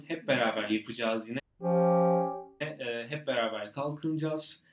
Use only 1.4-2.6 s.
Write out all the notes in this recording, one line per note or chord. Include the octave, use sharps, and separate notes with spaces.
F3 C#4 G4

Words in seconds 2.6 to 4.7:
E, hep beraber kalkınacağız.